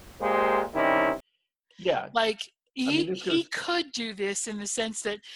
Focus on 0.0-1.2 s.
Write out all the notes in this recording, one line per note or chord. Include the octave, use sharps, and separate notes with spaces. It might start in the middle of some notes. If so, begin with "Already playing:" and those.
A#2 G#3 A#3 G4 C5
C3 D#3 G3 C#4 D#4 E4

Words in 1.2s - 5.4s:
Yeah. Like, he, mean, this he goes- could do this in the sense that